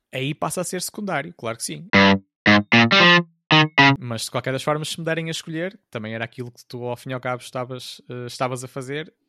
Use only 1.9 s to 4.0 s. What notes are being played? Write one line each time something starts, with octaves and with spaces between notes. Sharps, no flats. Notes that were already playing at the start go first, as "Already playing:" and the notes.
G2
G#2
A#2
G3
F3
D#3
C#3